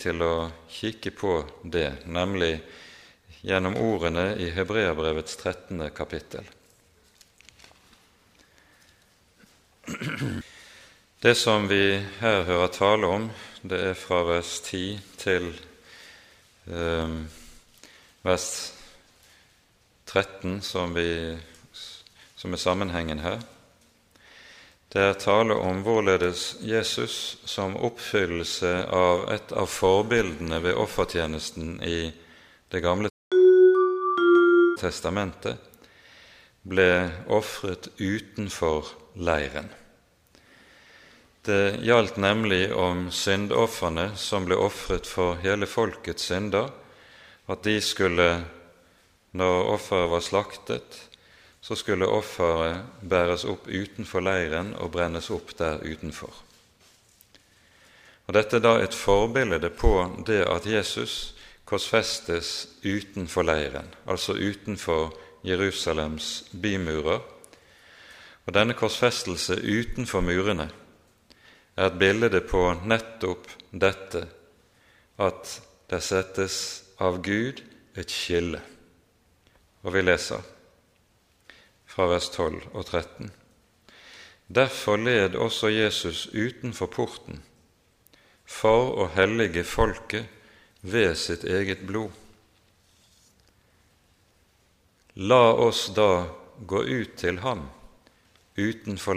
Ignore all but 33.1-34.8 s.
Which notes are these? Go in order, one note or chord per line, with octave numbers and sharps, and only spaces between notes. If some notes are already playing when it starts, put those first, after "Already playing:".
F#4
D6
F4
F4